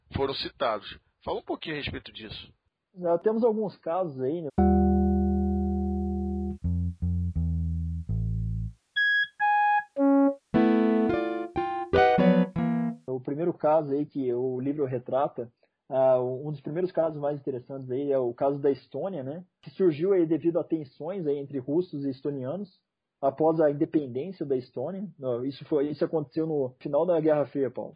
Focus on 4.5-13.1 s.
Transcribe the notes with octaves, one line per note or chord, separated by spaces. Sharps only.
D#2 G3 F4 F#5
F2
F2
E2
A1
G#6
G#5
C#4
A3 B3 E4
F4 D5
F4 G5
G4 B4 C5 D#5 F#5
F3 F#3 B3 B4 C#5 D5
E3 A#3